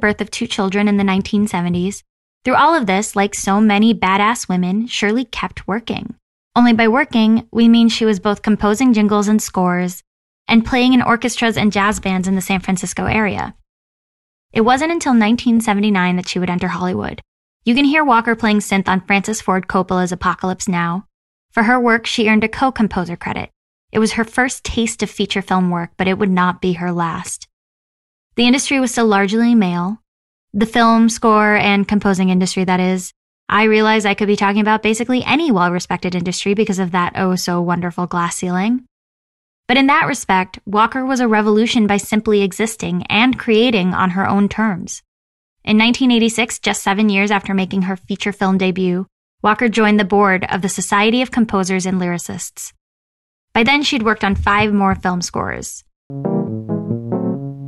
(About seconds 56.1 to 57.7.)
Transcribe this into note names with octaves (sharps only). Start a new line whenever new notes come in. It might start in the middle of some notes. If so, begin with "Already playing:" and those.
Already playing: C#3
E3 G3 A#3
A2
E3 G#3
A#2
F#3 A3 C4
C#3